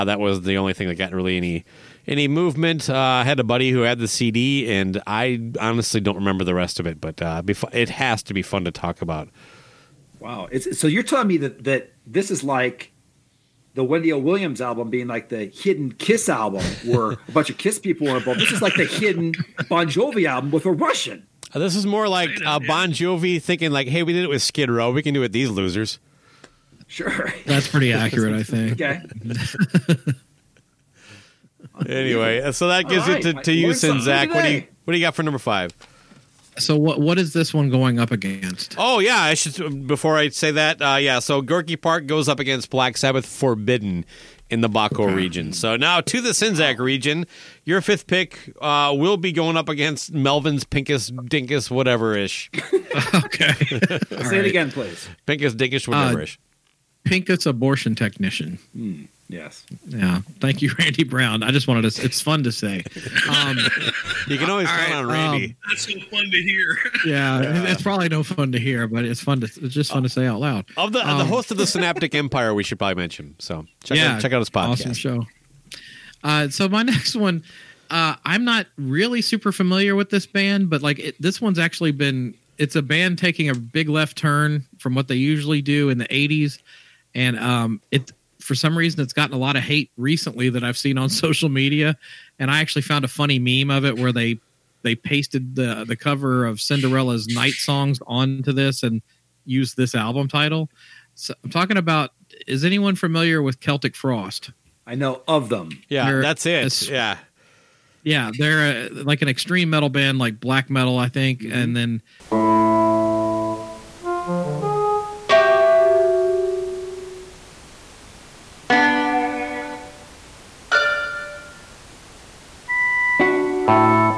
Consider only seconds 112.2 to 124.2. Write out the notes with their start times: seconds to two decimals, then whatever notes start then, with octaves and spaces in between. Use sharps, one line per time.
112.32 A2
114.04 F4
114.27 F3
114.45 D3
114.62 G#4
115.29 F#4 G4 E5
118.70 B3 D4
120.72 D5 F6 F#6
122.69 B5
123.20 D4 F#4
123.68 A2 A4